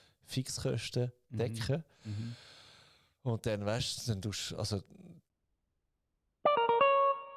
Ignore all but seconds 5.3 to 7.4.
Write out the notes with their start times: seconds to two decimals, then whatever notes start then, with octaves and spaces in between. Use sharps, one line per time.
6.45 D5
6.57 A#4
6.69 A#4
6.81 C#5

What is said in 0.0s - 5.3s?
Fixkosten Mhm. decken Mhm. und dann weißt du, dann tust, also